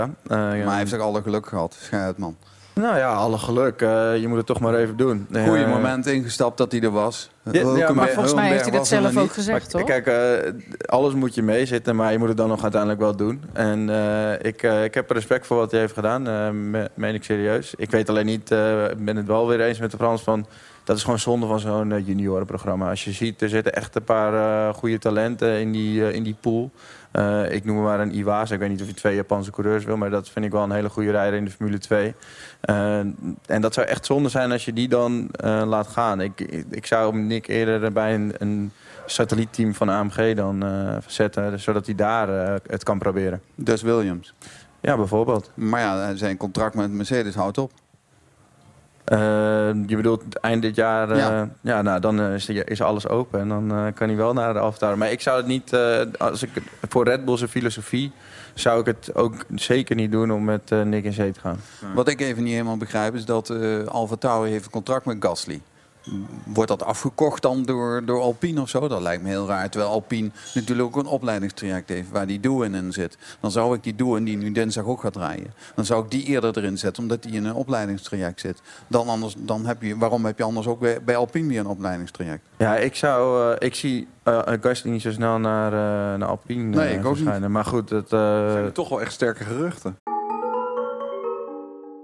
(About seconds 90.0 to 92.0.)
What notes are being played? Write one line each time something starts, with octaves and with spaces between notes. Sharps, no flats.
E4 G#4 G#5
A4 A5
B4
B4 B5
B4 C#5 C#6
C#5 C#6
G4
A#4 A#5
D4
D4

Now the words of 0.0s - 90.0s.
Eh, Maar hij heeft ook alle geluk gehad, Schuitman. Nou ja, alle geluk. Eh, je moet het toch maar even doen. Goeie moment ingestapt dat hij er was. Ja, maar Volgens mij heeft hij dat zelf niet. ook gezegd, Maar toch? Kijk, eh, alles moet je meezitten, maar je moet het dan nog uiteindelijk wel doen. En eh, ik, eh, ik heb respect voor wat hij heeft gedaan, me- meen ik serieus. Ik weet alleen niet, eh, ik ben het wel weer eens met de Frans van... dat is gewoon zonde van zo'n eh, juniorenprogramma. Als je ziet, er zitten echt een paar eh, goede talenten in die, eh, in die pool. Ik noem maar een Iwasa. Ik weet niet of je twee Japanse coureurs wil, maar dat vind ik wel een hele goede rijder in de Formule 2. Eh, en dat zou echt zonde zijn als je die dan laat gaan. Ik, ik, zou Nick eerder bij een, een satellietteam van AMG dan zetten, zodat hij daar het kan proberen. Dus Williams. Ja, bijvoorbeeld. Maar ja, zijn contract met Mercedes houdt op. Eh, je bedoelt eind dit jaar, eh, Ja. ja. nou, dan eh, is, is alles open en dan eh, kan hij wel naar de Alfa Maar ik zou het niet, eh, als ik voor Red Bull zijn filosofie, zou ik het ook zeker niet doen om met eh, Nick in zee te gaan. Wat ik even niet helemaal begrijp is dat eh Alfa Tauri heeft een contract met Gasly. Wordt dat afgekocht dan door, door Alpine of zo? Dat lijkt me heel raar. Terwijl Alpine natuurlijk ook een opleidingstraject heeft waar die Doen in zit. Dan zou ik die Doen, die nu dinsdag ook gaat rijden, dan zou ik die eerder erin zetten, omdat die in een opleidingstraject zit. Dan anders, dan heb je, waarom heb je anders ook bij, bij Alpine weer een opleidingstraject? Ja, ik zou, eh, ik zie eh Gasly niet zo snel naar, eh, naar Alpine Nee, eh, ik ook niet. verschijnen. Maar goed, het, eh, zijn toch wel echt sterke geruchten.